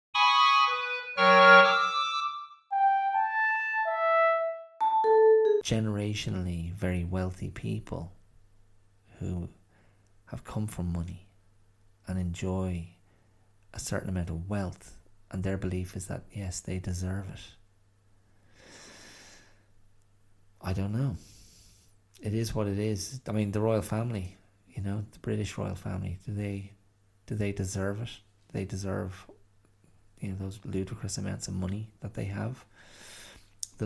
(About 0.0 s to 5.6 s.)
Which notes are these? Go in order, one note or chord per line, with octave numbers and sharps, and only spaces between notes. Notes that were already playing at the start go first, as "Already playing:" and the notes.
G#5 B5 C#6 D#6
B4
F#3 A#4 C#5 G5 C#6 F6
D6 E6
G5
A5
E5
A5
A4
G#4